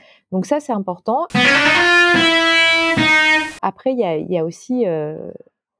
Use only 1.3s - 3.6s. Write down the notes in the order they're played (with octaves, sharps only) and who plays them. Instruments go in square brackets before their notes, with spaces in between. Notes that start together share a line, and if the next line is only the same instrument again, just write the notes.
[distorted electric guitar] B3
C#4
D4
D#4
F4
E4
D#4